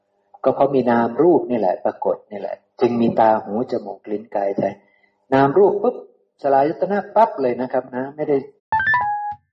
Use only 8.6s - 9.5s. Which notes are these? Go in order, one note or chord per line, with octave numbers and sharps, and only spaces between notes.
A5
G6
A6
B5
G#5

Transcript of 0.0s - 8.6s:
ก็เพราะมีนามรูปนี่แหละ ปรากฏนี่แหละ จึงมีตาหูจมูกลิ้นกายใจนามรูปปุ๊บสฬายตนะปั๊บเลยนะครับนะ ไม่ได้